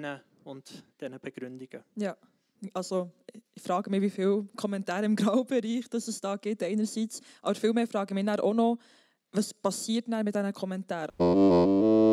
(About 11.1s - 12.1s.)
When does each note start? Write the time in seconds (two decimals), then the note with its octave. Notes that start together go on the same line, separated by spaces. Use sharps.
11.20 F2
11.34 G2
11.50 F2
11.66 G2
11.81 A2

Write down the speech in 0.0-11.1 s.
diesen und diesen Begründungen. Ja, also ich frage mich, wie viele Kommentare im Graubereich dass es da gibt einerseits, aber vielmehr frage ich mich auch noch, was passiert dann mit diesen Kommentaren?